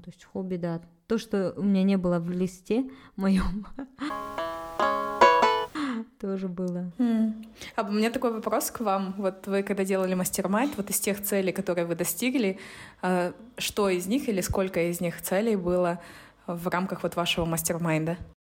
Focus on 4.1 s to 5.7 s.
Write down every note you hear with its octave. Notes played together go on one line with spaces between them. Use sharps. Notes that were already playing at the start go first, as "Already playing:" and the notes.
Already playing: G#3 C#4
E3
G#3 C#4
E3 B4 C#5
A4 B4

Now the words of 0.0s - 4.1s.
То есть хобби, да. То, что у меня не было в листе моем,